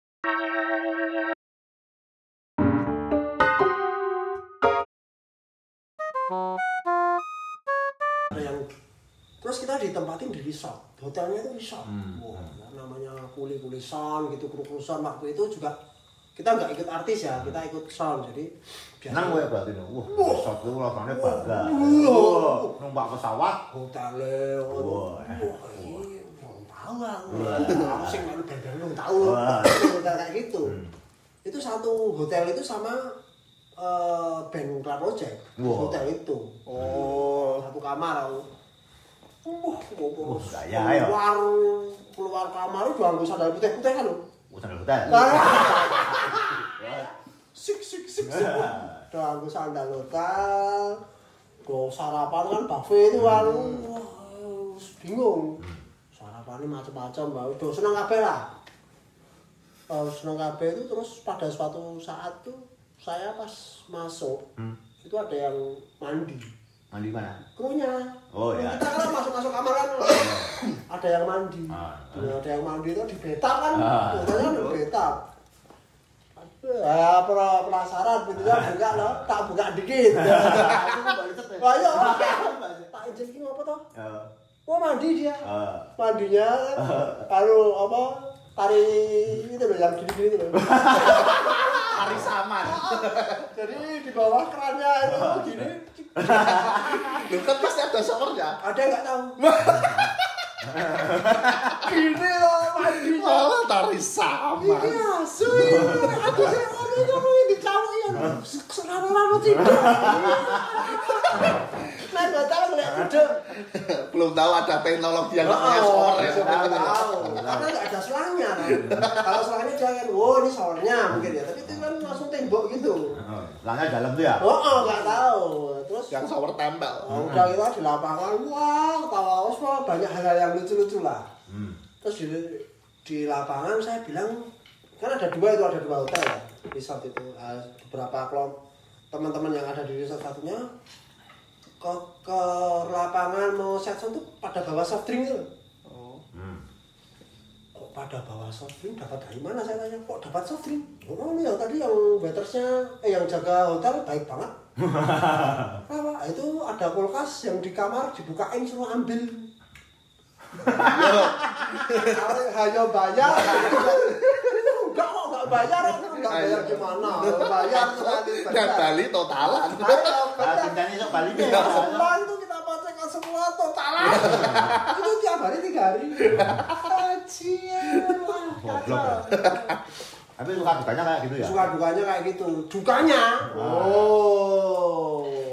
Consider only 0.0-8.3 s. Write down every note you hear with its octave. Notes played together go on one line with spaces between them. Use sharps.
E4 C#5 E5 G5 A#5
G2 A#2 C#3
D2
D4
C5 A5 D#6 F#6 A#6 C7
F#4 G4 C6
G#4 A#4 C#5 F5 D#6 F6
D#5
C5
F#3
F#5
F4
D#6
C#5
D5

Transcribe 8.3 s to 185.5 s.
ada yang terus kita ditempatin di resort. Hotelnya itu resort. Wah, namanya kuli-kuli son gitu, kru-kruson waktu itu juga kita nggak ikut artis ya, kita ikut son. Jadi Senang gue berarti nih. Wah, pesawat itu rasanya bangga. Wah. Wah, numpak pesawat. hotelnya, Wah. wah, iya, belum tahu aku. Aku sing melu bel-bel lu tahu. Hotel kayak gitu. Hmm. Itu satu hotel itu sama eh, band Club Project. Hotel itu. Oh. Satu kamar aku. Wah, Wah, gaya, ya. keluar keluar kamar itu anggo sandal putih-putih kan lho. Urusan hotel. Sik sik sik sik. Udah anggo sandal hotel. Go sarapan kan buffet itu kan. Bingung. Sarapannya macam-macam, Mbak. Udah seneng kabeh lah. Oh, seneng kabeh itu terus pada suatu saat tuh saya pas masuk Hmm. itu ada yang mandi. Mandi mana? krunya. Oh, ya. Kita kan masuk masuk kamar kan ada yang mandi. Ah, Nah, ada yang mandi itu di betap kan. Ah. Biasanya kan di betap. Ya, penasaran gitu kan buka loh, tak buka dikit. Wah, iya. Tak izin ki ngopo? Eh, Oh, mandi dia. eh. Mandinya anu apa? Tari itu loh yang gini-gini itu loh. Hari saman. Jadi di bawah kerannya itu gini. Loh kan pasti ada showernya. Ada nggak tahu. Gini loh. Malah tari. Iya, sih. Aku ono itu kuwi dicawuk ya. Serana-rana tidak. Nah, tidak. Belum tahu ada teknologi yang namanya shower ya. Nggak tahu. Karena nggak ada selangnya kan. Kalau selangnya dia kan, wow ini showernya mungkin ya. Tapi itu kan langsung tembok gitu. Eh, Langnya dalam tuh ya? Oh, oh tahu. Terus Yang shower tempel. Oh, udah kita di lapangan, wah, ketawa semua banyak hal-hal yang lucu-lucu lah. Hmm. Terus di, di lapangan saya bilang, kan ada dua itu, ada dua hotel ya, resort itu. Beberapa kelompok teman-teman yang ada di resort satunya ke, ke lapangan mau set tuh pada bawa soft drink itu. Oh. Hmm. Kok pada bawa soft drink dapat dari mana saya tanya, kok dapat soft drink? Oh ini yang tadi yang waitersnya, eh yang jaga hotel baik banget. Apa? Itu ada kulkas yang di kamar dibukain suruh ambil. Hanya bayar. Enggak kok enggak bayar, enggak bayar gimana? Bayar sekali Dan bayar. Bali totalan. Ah, cintanya sok baliknya. Ya, semua itu kita pacekkan semua totalan. itu tiap hari tiga hari. Ajian. Goblok. Tapi suka dukanya kayak gitu ya? Suka dukanya kayak gitu. Dukanya. Oh,